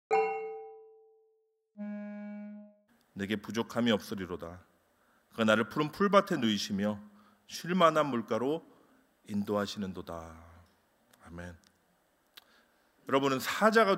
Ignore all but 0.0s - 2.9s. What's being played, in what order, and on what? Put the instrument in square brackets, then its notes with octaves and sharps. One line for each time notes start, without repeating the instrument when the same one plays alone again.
[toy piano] A4 G5 B5
[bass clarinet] G#3